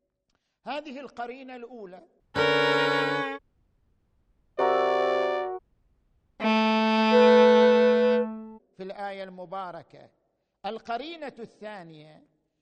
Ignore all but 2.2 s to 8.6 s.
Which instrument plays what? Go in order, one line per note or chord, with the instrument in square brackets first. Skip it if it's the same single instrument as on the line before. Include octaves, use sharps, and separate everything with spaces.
[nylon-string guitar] D3 [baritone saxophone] C#4 [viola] A#4 [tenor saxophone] B4
[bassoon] C3 [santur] F#4 A#4 E6 [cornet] D5
[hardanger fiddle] A3
[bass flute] B4